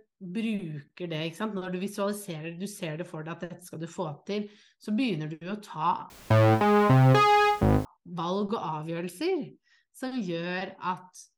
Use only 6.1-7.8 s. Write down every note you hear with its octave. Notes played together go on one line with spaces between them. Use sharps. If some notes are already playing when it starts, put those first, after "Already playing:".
A2
G#3
C3
G#4
G#1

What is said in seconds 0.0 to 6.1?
bruker det, når du visualiserer, du ser det for deg at dette skal du få til, så begynner du å ta